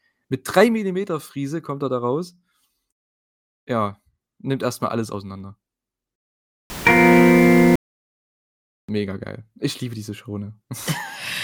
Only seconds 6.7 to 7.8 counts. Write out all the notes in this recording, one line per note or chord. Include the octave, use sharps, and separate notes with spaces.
F3 B3 F4 A#4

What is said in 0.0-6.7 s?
Mit 3 Millimeter Frise kommt er da raus. Ja, nimmt erst mal alles auseinander.